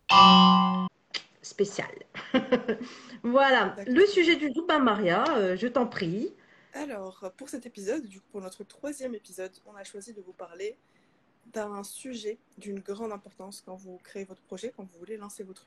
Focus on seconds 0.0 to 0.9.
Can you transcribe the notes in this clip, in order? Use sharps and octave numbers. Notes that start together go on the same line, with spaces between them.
F#3 G5 A5 B5 C6 D6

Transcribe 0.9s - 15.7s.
spécial. voilà, le sujet du jour, bah, Maria, euh, je t'en prie. Alors, pour cet épisode, du coup, pour notre troisième épisode, on a choisi de vous parler d'un sujet d'une grande importance quand vous créez votre projet, quand vous voulez lancer votre